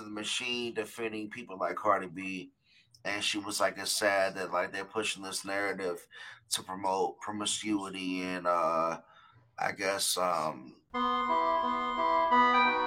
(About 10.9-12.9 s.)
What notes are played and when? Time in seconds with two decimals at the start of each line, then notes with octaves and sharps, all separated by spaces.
10.94 B3 C6
11.29 E4 G4
11.62 B3
11.97 E4 G4
12.31 B3 B5
12.54 G5
12.65 D#4 F#4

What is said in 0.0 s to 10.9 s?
the machine defending people like Cardi B. And she was like, it's sad that like they're pushing this narrative to promote promiscuity and uh I guess um